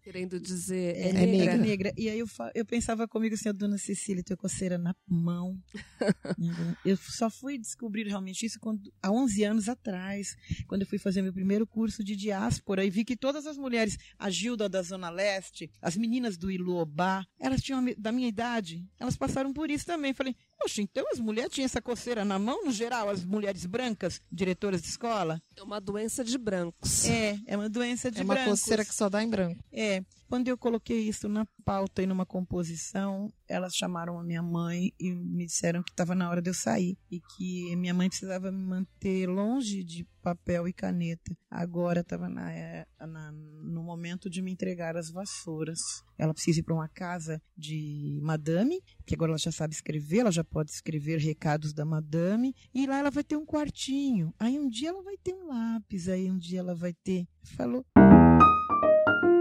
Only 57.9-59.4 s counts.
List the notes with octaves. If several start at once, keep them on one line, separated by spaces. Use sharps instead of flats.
C2
E2
D#6
D6
D#5
F6
F4